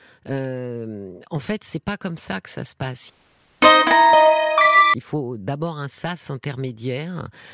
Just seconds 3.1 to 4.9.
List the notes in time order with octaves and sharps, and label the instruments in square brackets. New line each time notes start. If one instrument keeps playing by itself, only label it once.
[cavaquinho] D#4 C5 D#5
E4 A#5
[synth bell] D#5
D6 B6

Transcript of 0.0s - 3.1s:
Euh, en fait, c'est pas comme ça que ça se passe.